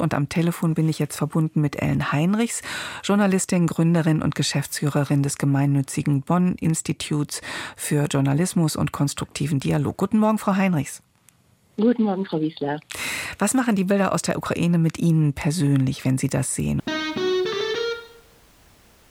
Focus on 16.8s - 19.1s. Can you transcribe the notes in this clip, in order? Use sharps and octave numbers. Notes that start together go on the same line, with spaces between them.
D#4
F#4
A4
G4
A4
A#4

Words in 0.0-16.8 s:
Und am Telefon bin ich jetzt verbunden mit Ellen Heinrichs, Journalistin, Gründerin und Geschäftsführerin des gemeinnützigen Bonn-Instituts für Journalismus und konstruktiven Dialog. Guten Morgen, Frau Heinrichs. Guten Morgen, Frau Wiesler. Was machen die Bilder aus der Ukraine mit Ihnen persönlich, wenn Sie das sehen?